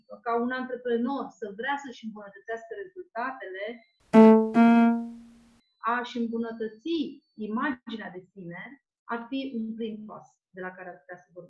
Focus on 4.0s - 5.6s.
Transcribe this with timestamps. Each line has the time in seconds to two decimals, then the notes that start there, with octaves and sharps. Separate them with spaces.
4.14 A3
4.55 A#3